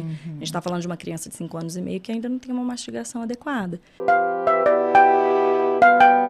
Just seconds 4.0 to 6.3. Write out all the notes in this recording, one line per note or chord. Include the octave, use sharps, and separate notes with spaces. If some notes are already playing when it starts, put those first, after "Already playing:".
Already playing: F3 C4 G4 B4
F5
E5
B2 B3 E4 G4 D5
G5
B2 G3 B3 F5
G5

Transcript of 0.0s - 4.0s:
A gente está falando de uma criança de 5 anos e meio que ainda não tem uma mastigação adequada.